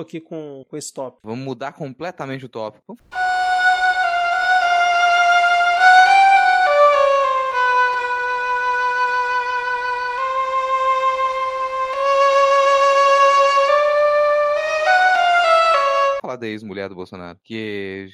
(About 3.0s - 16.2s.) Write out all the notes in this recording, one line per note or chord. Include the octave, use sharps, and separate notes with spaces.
F#5
F5
F#5
F5
F#5
G5
F#5
D5
C#5
C5
B4
B4
C5
C#5
D5
D#5
F#5
F5
E5
C#5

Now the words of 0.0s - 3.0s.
aqui com, com esse tópico. Vamos mudar completamente o tópico. Vamos